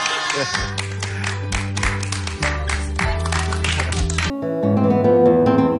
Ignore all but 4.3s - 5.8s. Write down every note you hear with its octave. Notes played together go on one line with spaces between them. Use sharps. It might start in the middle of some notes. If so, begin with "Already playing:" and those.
Already playing: C#4
E3
G#2 C#4
C4
E3
B3
F3 B3
E2
E2 C4
C4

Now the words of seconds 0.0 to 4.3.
네.